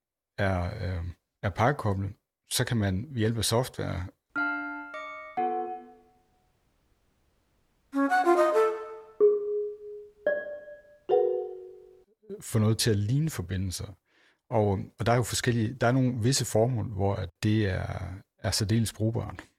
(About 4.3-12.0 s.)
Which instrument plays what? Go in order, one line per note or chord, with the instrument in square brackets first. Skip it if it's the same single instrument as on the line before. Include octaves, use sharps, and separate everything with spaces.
[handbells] D4 F5 A5 [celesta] F6
[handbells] D#5 D6 C#7
[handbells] B3 F4 A4 [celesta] F#5
[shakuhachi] C#4
F#5
F4
D#5
A4
[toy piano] G#4
D5
[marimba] F#4 G#4 A#4 B4 F#5